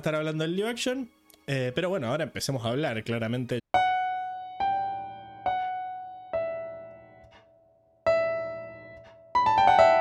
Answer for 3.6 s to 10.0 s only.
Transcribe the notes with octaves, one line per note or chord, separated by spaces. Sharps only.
F#5
G5
F#5
E5
E5
B5
A5
G5
F#5
E5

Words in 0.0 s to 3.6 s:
estar hablando del live action. Eh, pero bueno, ahora empecemos a hablar. Claramente